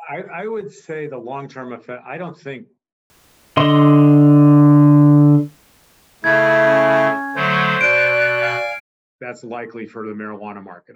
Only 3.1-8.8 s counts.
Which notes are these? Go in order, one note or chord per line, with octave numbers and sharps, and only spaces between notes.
D3 D#5 C6
C#3 A3 E4 G#6
C#4
D3 F#3 A3 C5
B2 D5 F#6 D7
F5 G#5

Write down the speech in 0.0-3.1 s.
I, I would say the long-term effect. I don't think